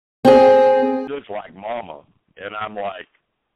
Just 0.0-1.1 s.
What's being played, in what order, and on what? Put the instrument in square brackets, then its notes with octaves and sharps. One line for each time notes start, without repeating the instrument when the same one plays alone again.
[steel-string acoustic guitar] C4 G#4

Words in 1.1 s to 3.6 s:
looks like Mama," and I'm like,